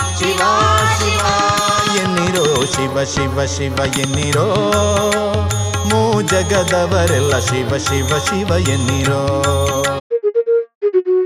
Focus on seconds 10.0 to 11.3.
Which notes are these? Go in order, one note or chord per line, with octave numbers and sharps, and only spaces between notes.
A#4
G#4
A#4
A#4
G#4
F#4
F#4